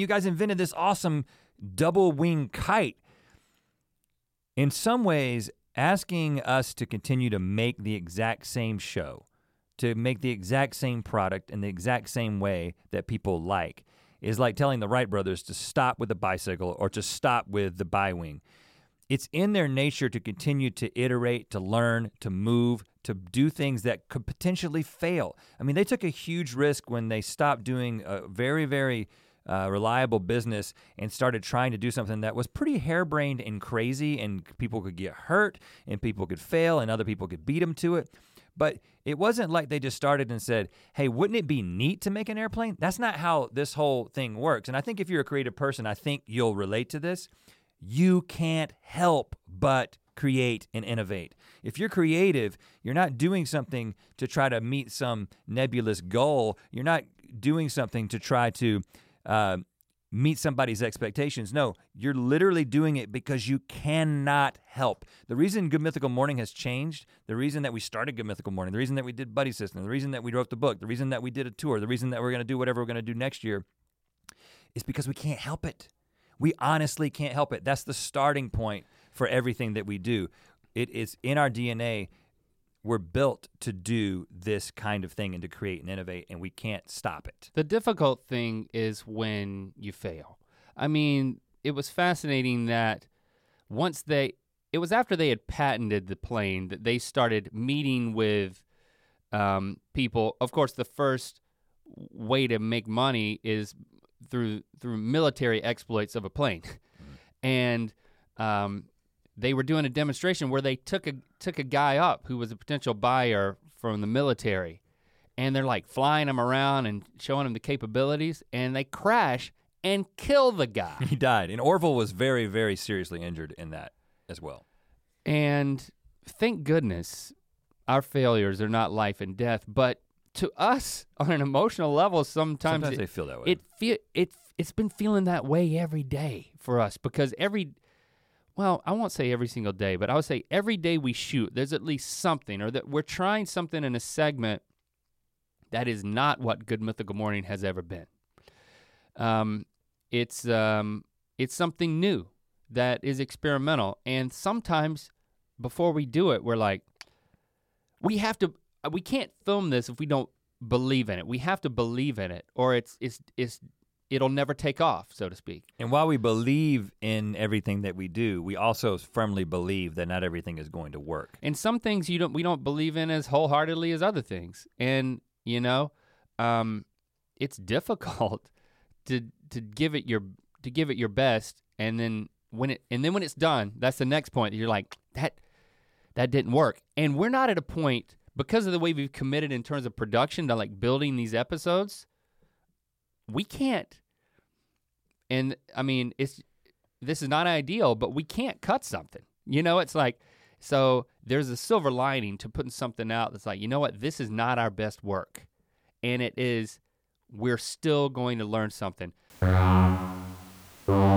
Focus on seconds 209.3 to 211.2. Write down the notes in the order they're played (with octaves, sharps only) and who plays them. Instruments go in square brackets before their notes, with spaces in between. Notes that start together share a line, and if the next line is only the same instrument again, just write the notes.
[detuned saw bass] F#2
G2